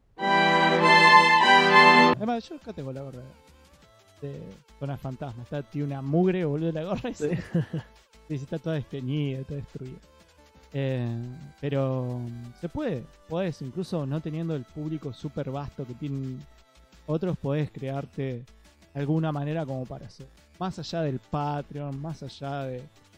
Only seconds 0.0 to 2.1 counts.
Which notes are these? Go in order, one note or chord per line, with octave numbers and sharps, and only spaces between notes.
E3 G3 B3 G5 B5
A5 C6
E3 G3 B3 G5 B5
A5 C6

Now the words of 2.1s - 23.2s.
Además, yo acá tengo la gorra de Zona Fantasma. Está, tiene una mugre, boludo, la gorra. y Sí. Sí, está toda desteñida, toda destruida. Eh, pero mm, se puede, podés, incluso no teniendo el público súper vasto que tienen otros, podés crearte alguna manera como para hacer. Más allá del Patreon, más allá de